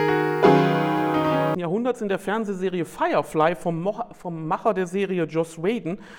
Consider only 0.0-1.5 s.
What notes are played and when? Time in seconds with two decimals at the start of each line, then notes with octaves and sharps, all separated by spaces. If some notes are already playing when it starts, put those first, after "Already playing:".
Already playing: D#3 G#4 A#4
0.08 F#4
0.43 D#3 F#3 C#4 F4 G#4 B4
1.14 D#4
1.24 D#4
1.32 C#4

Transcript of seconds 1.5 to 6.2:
Jahrhunderts in der Fernsehserie Firefly vom, vom, Macher der Serie Joss Whedon